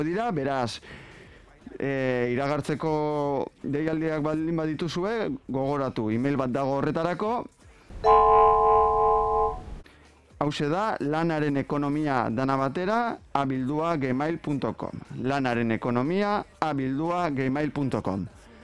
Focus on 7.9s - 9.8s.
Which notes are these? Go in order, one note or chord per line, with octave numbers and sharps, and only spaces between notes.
A4 E5 F#5 G#5 B5 C6